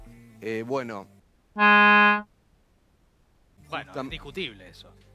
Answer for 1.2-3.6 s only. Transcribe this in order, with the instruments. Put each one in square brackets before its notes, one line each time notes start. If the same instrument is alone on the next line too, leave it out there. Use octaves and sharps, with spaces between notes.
[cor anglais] G#3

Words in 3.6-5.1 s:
Bueno, es discutible eso.